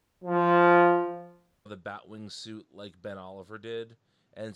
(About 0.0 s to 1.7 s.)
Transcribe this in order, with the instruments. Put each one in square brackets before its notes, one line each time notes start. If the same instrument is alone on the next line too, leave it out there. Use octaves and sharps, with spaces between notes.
[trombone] F3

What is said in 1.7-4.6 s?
the Batwing suit like Ben Oliver did and